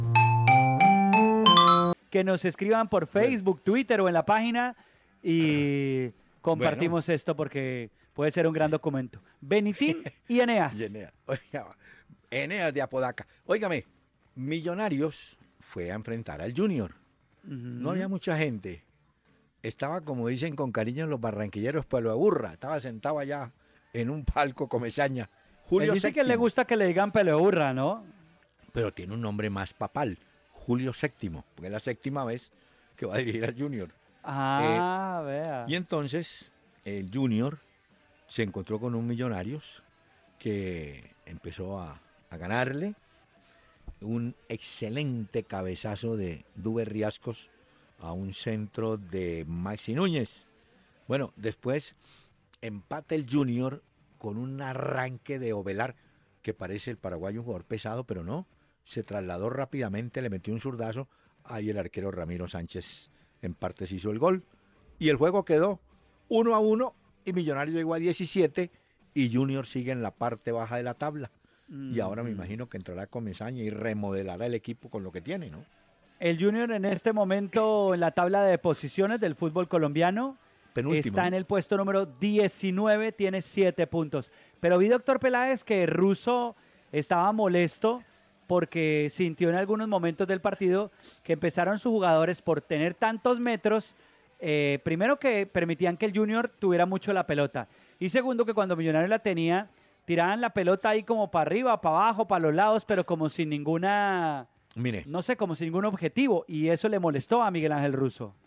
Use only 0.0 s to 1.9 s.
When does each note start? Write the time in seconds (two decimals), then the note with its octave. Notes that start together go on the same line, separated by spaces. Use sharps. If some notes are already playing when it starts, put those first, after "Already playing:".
Already playing: A#2
0.15 A5
0.47 C3 G5
0.81 G3 G5
1.13 A3 A5
1.45 F3 C6
1.57 D6
1.68 E6